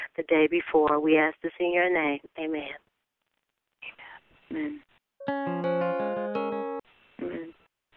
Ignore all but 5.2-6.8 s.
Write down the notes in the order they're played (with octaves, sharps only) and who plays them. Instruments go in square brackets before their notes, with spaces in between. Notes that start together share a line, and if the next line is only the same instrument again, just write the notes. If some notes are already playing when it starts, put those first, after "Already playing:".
Already playing: [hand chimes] C#5
[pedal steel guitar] C#4
F3
[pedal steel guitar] C#4 [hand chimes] C5
[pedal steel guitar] F4
G#3
G#3
[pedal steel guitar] C#4 [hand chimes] A#4
[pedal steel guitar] C#4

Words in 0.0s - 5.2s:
the day before. We ask this in your name. Amen. Amen.